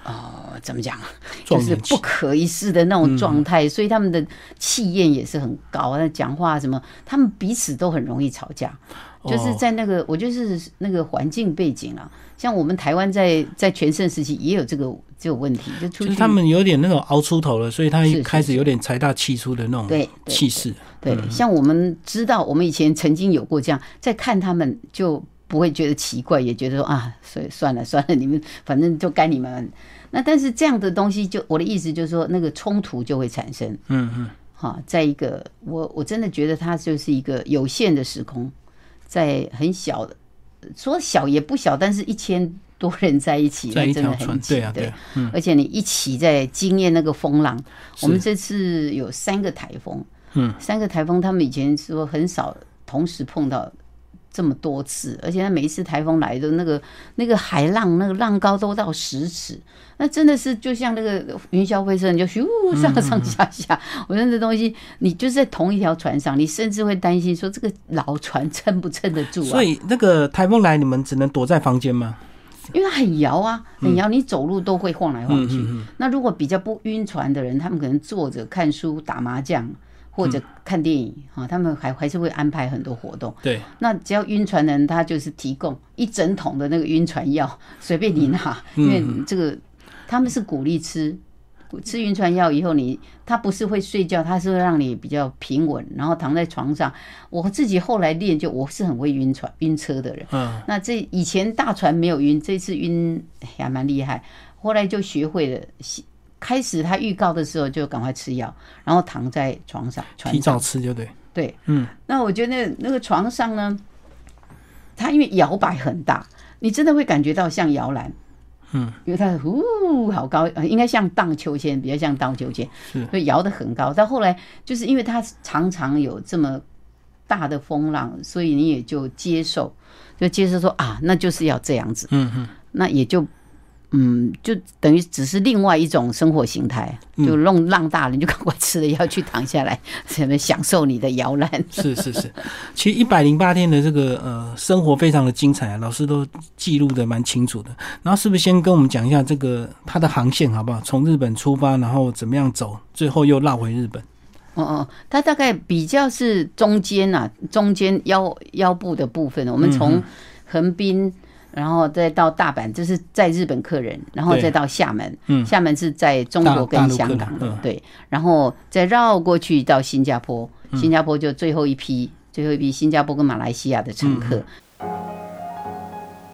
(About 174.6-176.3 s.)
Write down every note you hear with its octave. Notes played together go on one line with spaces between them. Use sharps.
F#2 F3 G#3 F#5
D#5
F5
A#5
G#5
F#2 F3 G#3 F#5
G#5